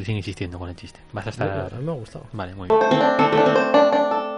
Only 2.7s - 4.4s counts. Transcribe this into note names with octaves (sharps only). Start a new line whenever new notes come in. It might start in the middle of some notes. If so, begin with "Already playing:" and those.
Already playing: A3
C5
C4
D4
C4 A4
A3
D4
C4
C5
D4
D4
A4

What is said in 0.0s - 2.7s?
sigue insistiendo con el chiste. Vas a estar. me ha gustado. Vale, muy